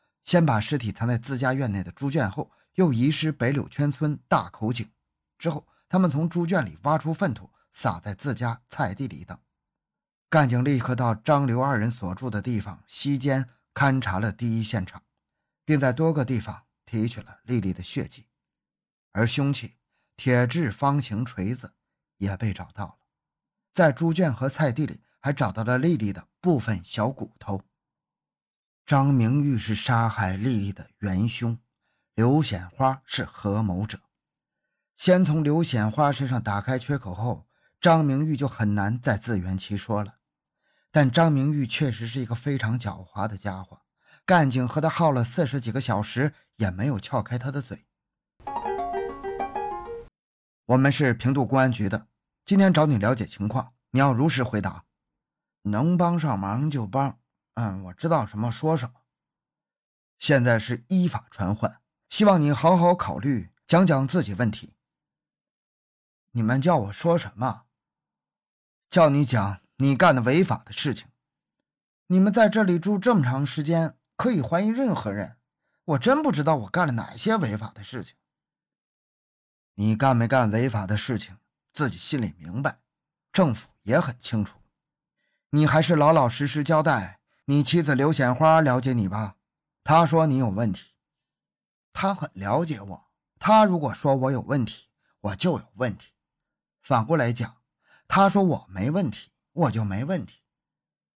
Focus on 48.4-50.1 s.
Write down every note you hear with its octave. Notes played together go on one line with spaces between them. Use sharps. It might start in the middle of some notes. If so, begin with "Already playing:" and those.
C#4 G#5
A#5
G4 A#4 G#5
C#4 F5
G4 A#4
C#4
G4 A#4
C#4 G5
G4 A#4 G#5
F4
A#4